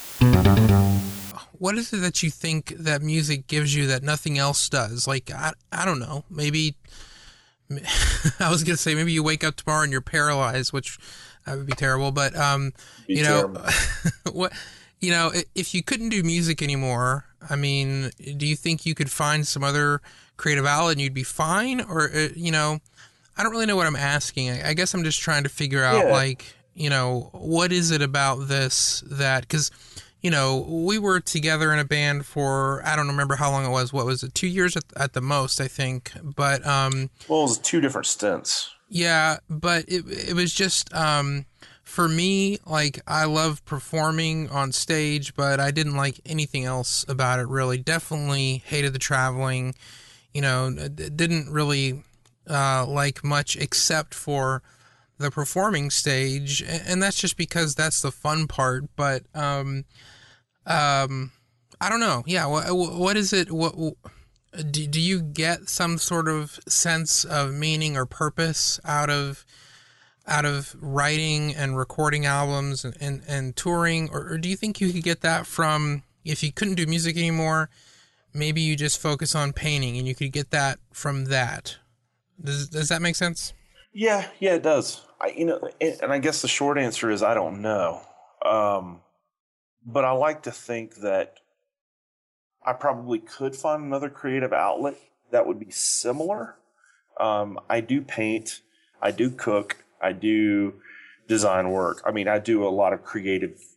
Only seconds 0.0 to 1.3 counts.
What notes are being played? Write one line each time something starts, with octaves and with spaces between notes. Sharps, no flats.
B2
F#2
G2
A2
G2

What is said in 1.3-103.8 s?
what is it that you think that music gives you that nothing else does? Like, I, I don't know. Maybe I was gonna say maybe you wake up tomorrow and you're paralyzed, which that would be terrible. But um, Be you know, what you know, if you couldn't do music anymore, I mean, do you think you could find some other creative outlet and you'd be fine? Or uh, you know, I don't really know what I'm asking. I, I guess I'm just trying to figure out Yeah. like you know what is it about this that because you know we were together in a band for I don't remember how long it was. What was it? Two years at, at the most, I think. But um, well, it was two different stints. yeah, but it it was just um for me like I love performing on stage, but I didn't like anything else about it really. Definitely hated the traveling, you know, didn't really uh like much except for the performing stage and that's just because that's the fun part, but um um I don't know. Yeah, what what is it what do, do you get some sort of sense of meaning or purpose out of out of writing and recording albums and, and, and touring or, or do you think you could get that from if you couldn't do music anymore maybe you just focus on painting and you could get that from that does, does that make sense Yeah, yeah, it does. I, you know, and, I guess the short answer is I don't know. Um, but I like to think that I probably could find another creative outlet that would be similar. Um, I do paint, I do cook, I do design work. I mean, I do a lot of creative